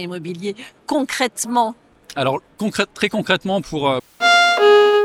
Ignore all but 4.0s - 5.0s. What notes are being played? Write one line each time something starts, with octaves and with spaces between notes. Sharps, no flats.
F5
G#4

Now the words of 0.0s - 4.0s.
immobilier concrètement? Alors très concrètement pour, euh,